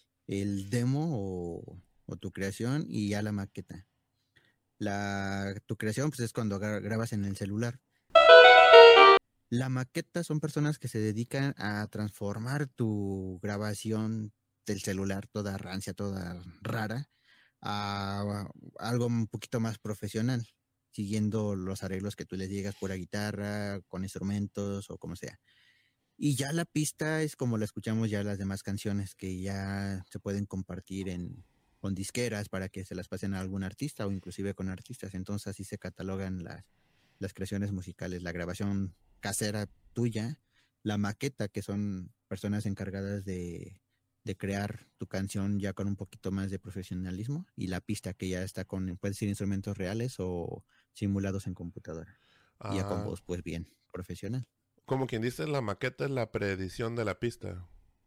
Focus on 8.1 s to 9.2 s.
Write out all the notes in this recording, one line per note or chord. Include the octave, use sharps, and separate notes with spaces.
E5
B4
F#5
E5
A#4
G4